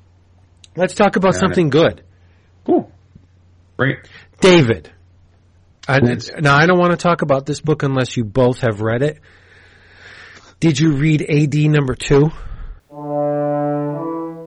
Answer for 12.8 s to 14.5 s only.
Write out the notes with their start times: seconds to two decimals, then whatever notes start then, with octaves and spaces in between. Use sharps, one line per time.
12.93 D3
13.93 E3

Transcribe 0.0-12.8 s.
Let's talk about Got it. something good. cool. Right. David. I, now I don't want to talk about this book unless you both have read it. Did you read AD number two?